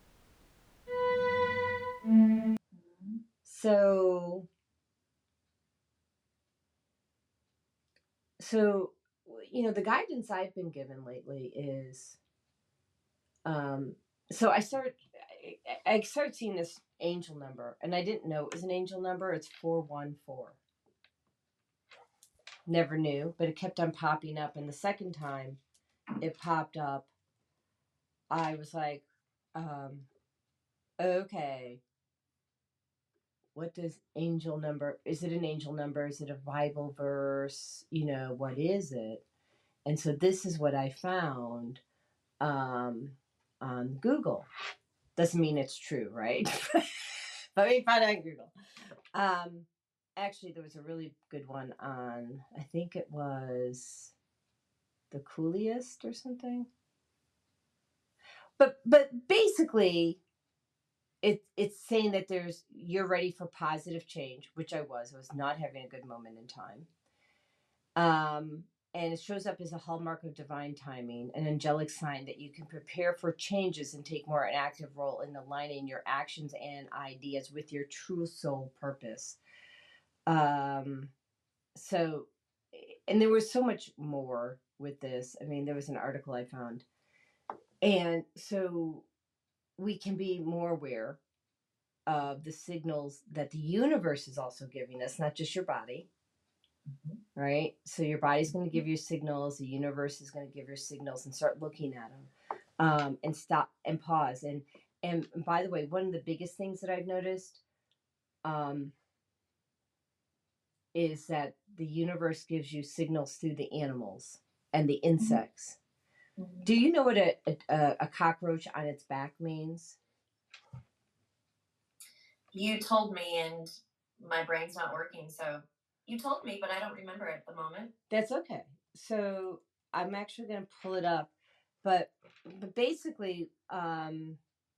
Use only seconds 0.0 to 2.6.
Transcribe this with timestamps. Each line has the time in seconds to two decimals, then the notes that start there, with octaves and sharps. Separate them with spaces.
0.90 B4
2.02 A3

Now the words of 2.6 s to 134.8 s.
So so you know, the guidance I've been given lately is um so I start I, I started seeing this angel number and I didn't know it was an angel number. It's 414. Never knew, but it kept on popping up. And the second time it popped up I was like um okay what does angel number is it an angel number? Is it a bible verse? You know what is it? And so this is what i found um, on google. Doesn't mean it's true right? We found it on google. Um, actually there was a really good one on i think it was the coolest or something. But but basically it it's saying that there's you're ready for positive change which i was i was not having a good moment in time. Um and it shows up as a hallmark of divine timing an angelic sign that you can prepare for changes and take more an active role in aligning your actions and ideas with your true soul purpose um so and there was so much more with this i mean there was an article i found and so we can be more aware of the signals that the universe is also giving us, not just your body, Mhm. right? So your body's going to give you signals, the universe is going to give you signals, and start looking at them, um, and stop and pause. And and by the way, one of the biggest things that I've noticed um, is that the universe gives you signals through the animals and the insects. Mhm. Do you know what a, a, a cockroach on its back means? You told me, and my brain's not working. So you told me, but I don't remember at the moment. That's okay. So I'm actually going to pull it up, but but basically, um,